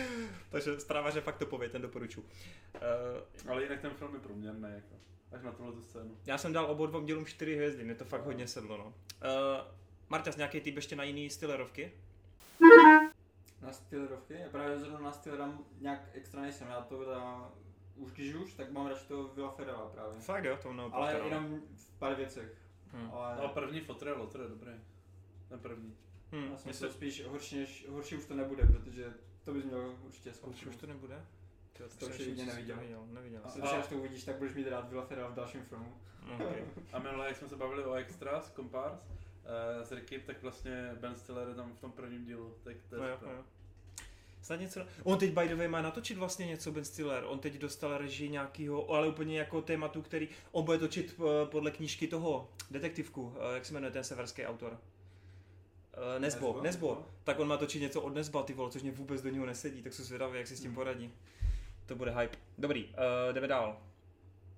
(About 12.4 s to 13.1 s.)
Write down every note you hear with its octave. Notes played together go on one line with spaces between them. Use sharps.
E4
A#4
E4
D#4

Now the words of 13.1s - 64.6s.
Na stylerovky? Já právě zrovna na stylera nějak extra nejsem, já to teda, už když už, tak mám radši toho Villa Ferrella právě. Fakt jo, to mnou Ale jenom v pár věcech. Hmm. Ale No první to je dobrý. Ten první. Hmm, já si mně myslím, se- že spíš horší, než, horší už to nebude, protože to bys měl určitě Už, zkoušet. už to nebude? To co jsem neviděl. Neviděl, neviděl. A- že až to uvidíš, tak budeš mít rád Villa Ferrella v dalším filmu. Okay. A minule, jak jsme se bavili o Extras, Compars, uh, s Ricky, tak vlastně Ben Stiller je tam v tom prvním dílu. Tak to je No jo, super. no jo. Snad něco... On teď by the way má natočit vlastně něco Ben Stiller. On teď dostal režii nějakého, ale úplně jako tématu, který... On bude točit eh, podle knížky toho, detektivku, eh, jak se jmenuje ten severský autor. Eh, Nesbo, Nesbo? Nesbo. Tak on má točit něco od Nesba, ty vole, což mě vůbec do něho nesedí, tak jsem zvědavý, jak si s tím Hmm. poradí. To bude hype. Dobrý, uh, jdeme dál.